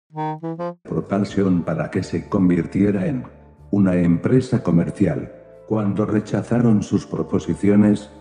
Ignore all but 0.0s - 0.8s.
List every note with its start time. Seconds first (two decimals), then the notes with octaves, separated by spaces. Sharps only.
0.13 D#3
0.43 E3
0.58 F3